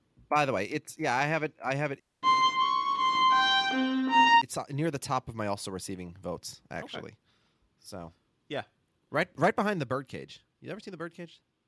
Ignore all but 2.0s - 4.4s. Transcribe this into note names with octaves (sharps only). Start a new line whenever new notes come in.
C6
C#6
C6
G5
C4
A#5